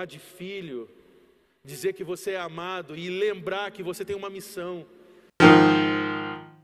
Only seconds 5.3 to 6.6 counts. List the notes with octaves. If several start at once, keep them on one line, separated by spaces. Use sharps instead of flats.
G#2 D#3 F3